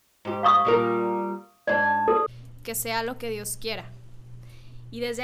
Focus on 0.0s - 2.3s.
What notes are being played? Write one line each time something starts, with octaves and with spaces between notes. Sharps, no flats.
G#2 G4
F5 C#6 D#6
A#2 G3 A#4
G#2 D4 D5
A4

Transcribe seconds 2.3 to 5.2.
que sea lo que Dios quiera. Y desde